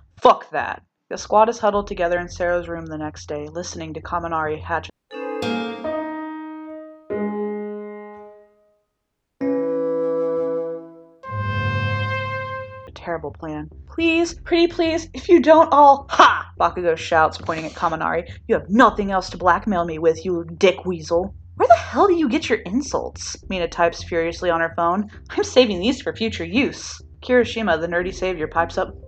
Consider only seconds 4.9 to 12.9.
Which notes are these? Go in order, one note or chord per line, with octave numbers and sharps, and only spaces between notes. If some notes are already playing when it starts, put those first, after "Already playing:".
C#4 D#4 A4 B4 C5 G#5
A#3
D#4
G#3
E3 C#4
F#1 C#2 G#2 C5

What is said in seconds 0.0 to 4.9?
Fuck that. The squad is huddled together in Sero's room the next day, listening to Kaminari hatch